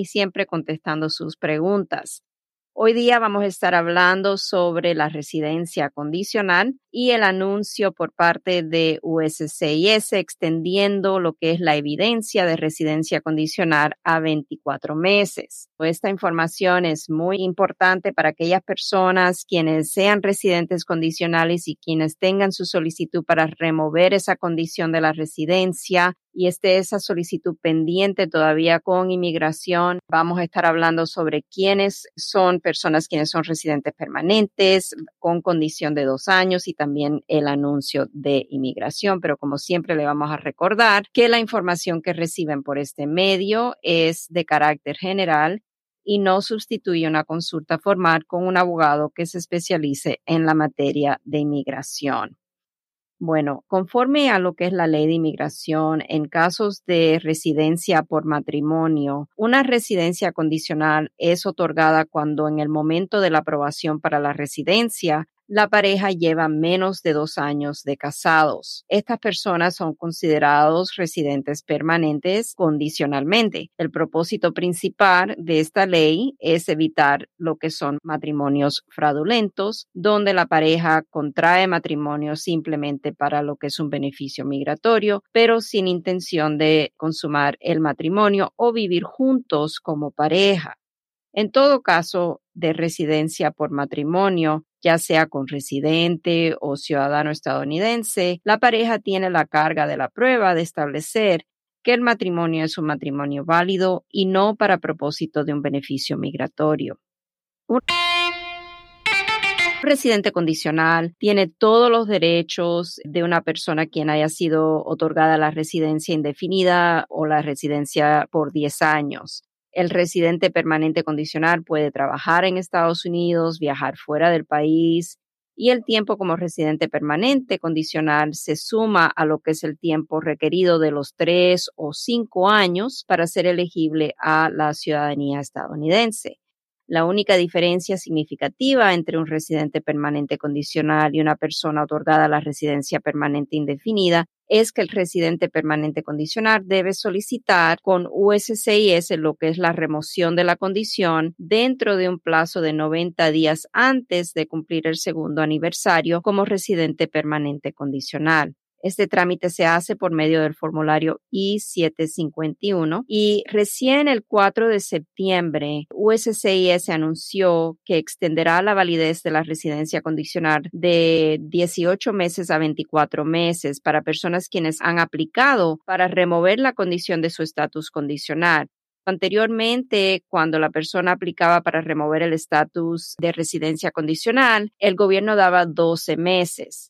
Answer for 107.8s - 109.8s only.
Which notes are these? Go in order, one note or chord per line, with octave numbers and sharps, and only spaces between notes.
F4
A4
G4
A4
G4
F4